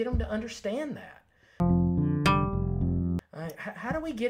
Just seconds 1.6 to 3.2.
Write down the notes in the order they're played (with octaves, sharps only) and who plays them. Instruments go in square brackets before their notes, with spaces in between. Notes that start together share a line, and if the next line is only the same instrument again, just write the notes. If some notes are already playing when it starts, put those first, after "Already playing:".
Already playing: [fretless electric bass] F1 [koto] F3
[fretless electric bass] F2
D3
[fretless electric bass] F1 [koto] G3
[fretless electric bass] F1
F2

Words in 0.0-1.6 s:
them to understand that?